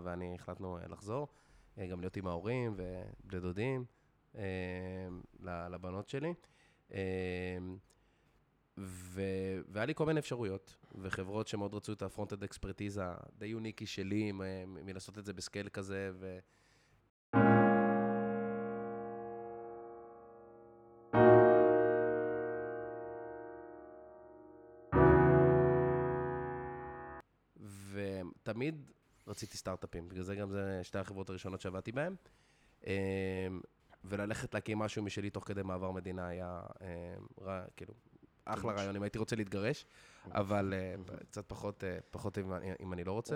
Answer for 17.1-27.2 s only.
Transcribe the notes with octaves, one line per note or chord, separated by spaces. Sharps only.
A#2 G#3 C#4
A#2 A#3 D#4 F#4
E2 C#3 F#3 B3 E4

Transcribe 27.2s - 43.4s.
ותמיד רציתי סטארט-אפים, בגלל זה גם זה שתי החברות הראשונות שעבדתי בהן. אמ, וללכת להקים משהו משלי תוך כדי מעבר מדינה היה, אמ, רע- כאילו, אחלה רעיון, אם הייתי רוצה להתגרש, אבל אה, קצת פחות, אה, פחות אם אני- אם אני לא רוצה.